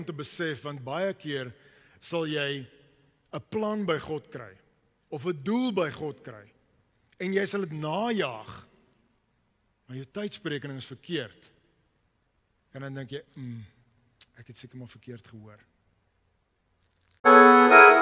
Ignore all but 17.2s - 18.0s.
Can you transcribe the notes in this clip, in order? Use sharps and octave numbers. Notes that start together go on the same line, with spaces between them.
B3 G#4 A4 C#5 F#5
E4 G#4 A#4 F#5 D#6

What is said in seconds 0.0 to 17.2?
te besef want baie keer sal jy 'n plan by God kry of 'n doel by God kry en jy sal dit najag maar jou tydsberekening is verkeerd en dan dink jy mm, ek het seker maar verkeerd gehoor